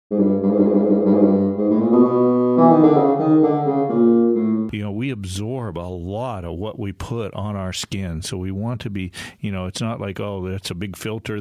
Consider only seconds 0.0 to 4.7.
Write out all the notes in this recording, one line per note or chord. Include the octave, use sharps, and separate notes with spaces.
G#2
G2
G2
G#2
G2
G#2
G2
G#2
G2
G#2
G2
G#2
G2
G#2
A2
A#2
B2
B2
E3
D#3
D3
C#3
D#3
D3
C#3
A#2
A2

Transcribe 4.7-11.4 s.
you know, we absorb a lot of what we put on our skin. So we want to be, you know, it's not like, oh, that's a big filter